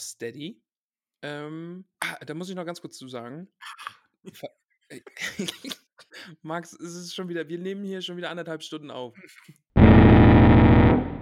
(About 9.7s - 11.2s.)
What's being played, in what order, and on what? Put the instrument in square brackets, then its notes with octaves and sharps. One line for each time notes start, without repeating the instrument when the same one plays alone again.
[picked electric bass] E1 A2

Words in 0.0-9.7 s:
Steady. Ähm, ah, da muss ich noch ganz kurz zu sagen. Max, es ist schon wieder, wir nehmen hier schon wieder anderthalb Stunden auf.